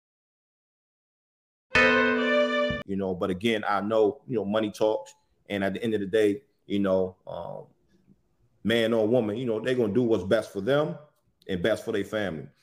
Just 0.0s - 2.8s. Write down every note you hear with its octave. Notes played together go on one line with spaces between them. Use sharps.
B3 A4 C5 D#5
D5